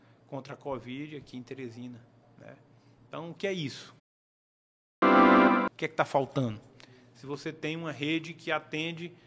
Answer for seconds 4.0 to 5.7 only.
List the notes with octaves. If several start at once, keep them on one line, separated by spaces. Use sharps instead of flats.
G3 B3 C4 D4 E4 F4